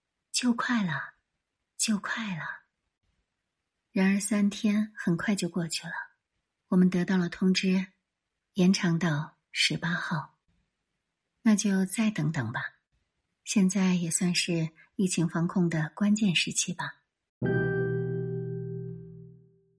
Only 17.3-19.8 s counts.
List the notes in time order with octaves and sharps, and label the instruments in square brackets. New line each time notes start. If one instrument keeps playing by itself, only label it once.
[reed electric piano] C2 B2 E3 G4 G6